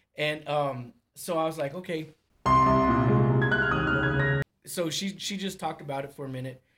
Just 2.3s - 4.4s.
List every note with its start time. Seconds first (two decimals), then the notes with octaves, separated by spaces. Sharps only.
2.46 C2 C6
2.66 C2
2.88 A#2
3.08 G#3
3.29 C2
3.42 G#6
3.51 C2 F#6
3.62 F6
3.71 D#2 D#6
3.87 F6
3.93 C#3
4.03 G#6
4.14 C#3
4.19 A#6